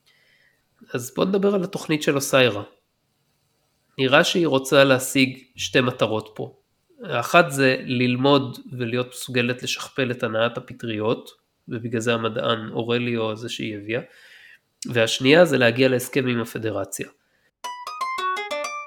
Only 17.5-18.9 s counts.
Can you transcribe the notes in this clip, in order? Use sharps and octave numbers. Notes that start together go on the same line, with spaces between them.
B5
D#6
C6
F#4
G#4
D4
D6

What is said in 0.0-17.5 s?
אז בוא נדבר על התוכנית של אוסיירה. נראה שהיא רוצה להשיג שתי מטרות פה. האחת זה ללמוד ולהיות מסוגלת לשכפל את הנעת הפטריות, ובגלל זה המדען אורליו הזה שהיא הביאה, והשנייה זה להגיע להסכם עם הפדרציה.